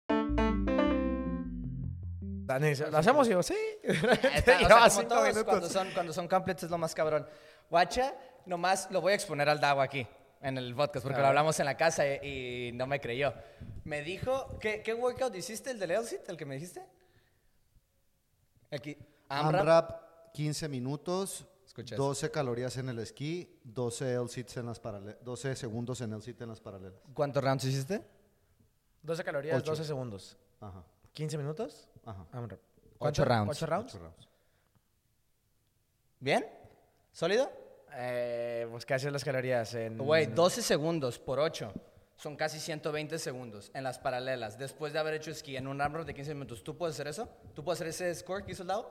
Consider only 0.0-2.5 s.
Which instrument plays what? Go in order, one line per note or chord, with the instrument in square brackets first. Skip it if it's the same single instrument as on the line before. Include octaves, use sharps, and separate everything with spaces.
[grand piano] A3 [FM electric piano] D4
[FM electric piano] A1
[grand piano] A3
[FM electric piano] G3
[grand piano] C4 [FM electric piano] E4
[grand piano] D4
[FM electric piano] B1 [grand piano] C4
[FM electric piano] B3
F3
G1
C3
F2
F2
G3